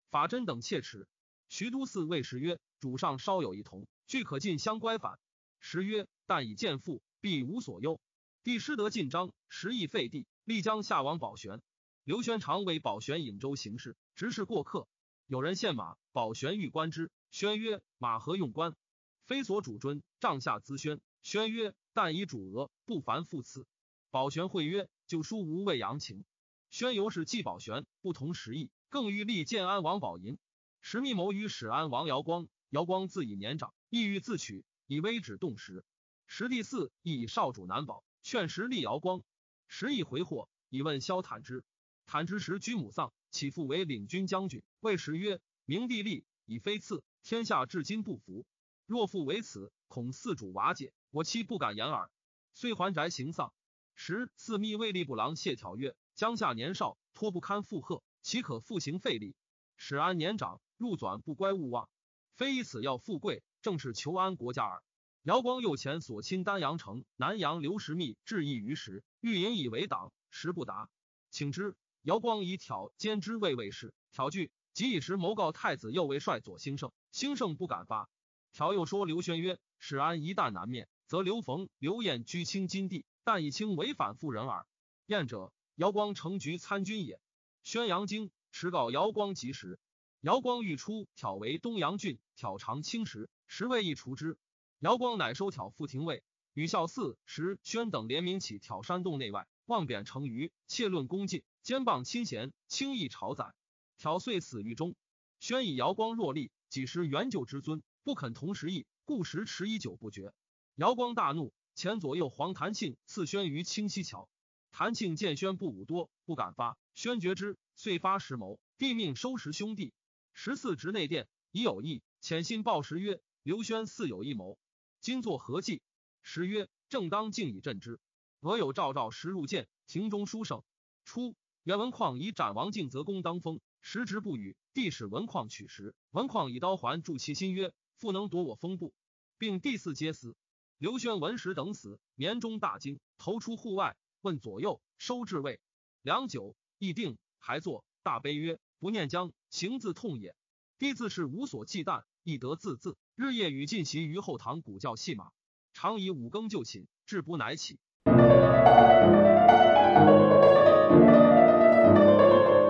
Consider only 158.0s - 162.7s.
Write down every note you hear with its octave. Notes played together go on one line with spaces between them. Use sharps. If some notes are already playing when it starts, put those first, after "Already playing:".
C2 A#2 F3 D#5
D5
C#5
D#5
E5
F#5
F#5
E5
G#2 F3 D#5
D5
E5
F5
F#5
E5
G#5
G5
G#2 D#3 F#5
C#5
C5
C#5
C#5
D5
D#5
D#2 D3 F3 D#5
E5
D5
D#5
D5
F5
E5
D#5
E5
E5
G#2 F3 D#5
D5
C5
C#5
C5
C5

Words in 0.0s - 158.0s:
法真等切齿。徐都寺谓时曰：“主上稍有一同，俱可进相乖反。”时曰：“但以见父，必无所忧。”帝失得进章，时亦废帝，立将下王保玄。刘宣常为保玄颍州行事，直视过客。有人献马，保玄欲观之。宣曰：“马何用观？非所主尊，帐下资宣。”宣曰：“但以主额，不凡复次。”保玄会曰：“旧书无畏扬情。”宣由是祭宝玄，不同时意，更欲立建安王宝银。时密谋于史安王尧光，尧光自以年长，意欲自取，以威止动时。时第四亦以少主难保，劝时立尧光。时亦回祸，以问萧坦之。坦之时居母丧，起复为领军将军。谓时曰：“明帝立以非次，天下至今不服。若复为此，恐四主瓦解，我妻不敢言耳。”遂还宅行丧。时四密卫吏部郎谢挑曰：“江夏年少，托不堪负荷，岂可复行废立？使安年长，入转不乖勿忘，非以此要富贵，正是求安国家耳。”姚光右前所亲丹阳城、南阳刘石密致意于时，欲引以为党，时不达，请之。姚光以挑兼之未为事，挑拒，即以时谋告太子右卫帅左兴盛，兴盛不敢发。挑又说刘宣曰：“使安一旦难面，则刘冯、刘晏居清金地。”但以清违反妇人耳。晏者，姚光成局参军也。宣阳京持告姚光及时。姚光欲出挑为东阳郡，挑长青石，时未易除之。姚光乃收挑副廷尉，与孝嗣、时宣等联名起挑山洞内外，望贬成余，窃论恭进，兼谤亲贤，轻易朝宰。挑遂死狱中。宣以姚光若立，几时援救之尊，不肯同时议，故时迟已久不决。姚光大怒，前左右黄谭庆赐宣于清溪桥。谭庆见宣不武多，不敢发，宣觉之，遂发石谋，帝命收拾兄弟。十四执内殿，已有意，遣信报时曰：“刘宣似有一谋，今作何计？”时曰：“正当敬以镇之。”俄有赵赵时入见，庭中书生。初，袁文况以斩王敬则公当封，时直不与。帝使文况取时，文况以刀环助其心曰：“复能夺我封部，并第四皆死。”刘宣闻时等死，眠中大惊，投出户外，问左右，收至位。良久，议定，还坐，大悲曰：“不念将。”行自痛也，帝自是无所忌惮，亦得自自。日夜与进习于后堂鼓教戏马，常以五更就寝，至不乃起。